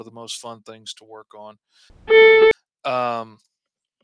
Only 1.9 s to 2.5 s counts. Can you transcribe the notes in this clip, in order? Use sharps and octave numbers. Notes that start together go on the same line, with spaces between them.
A4